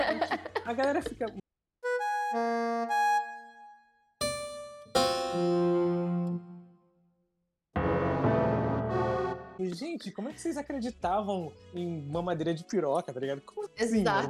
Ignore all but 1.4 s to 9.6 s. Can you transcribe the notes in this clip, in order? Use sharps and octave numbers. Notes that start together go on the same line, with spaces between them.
B4
G#5
A#3
G#5
D5
C4 F4 F#4
F3
F#1 F2 C#3 E3
D#1 A3
C3 F3 F#4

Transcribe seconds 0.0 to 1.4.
a galera fica.